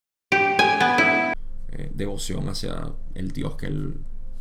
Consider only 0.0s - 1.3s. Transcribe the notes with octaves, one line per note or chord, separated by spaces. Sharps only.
G4
G#5
B3
E4